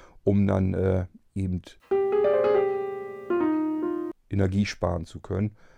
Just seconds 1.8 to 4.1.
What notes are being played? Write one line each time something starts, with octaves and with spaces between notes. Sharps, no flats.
G4
G#4
D5
C5
G#4
G4
F4
D#4
F4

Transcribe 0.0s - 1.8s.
um dann äh, eben